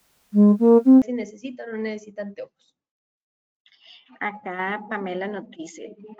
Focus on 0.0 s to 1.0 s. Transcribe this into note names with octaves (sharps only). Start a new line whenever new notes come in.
G#3
A#3
C4